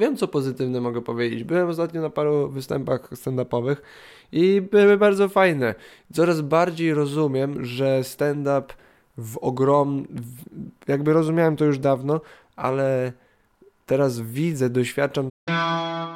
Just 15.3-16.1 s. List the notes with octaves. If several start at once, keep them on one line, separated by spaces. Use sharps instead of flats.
E3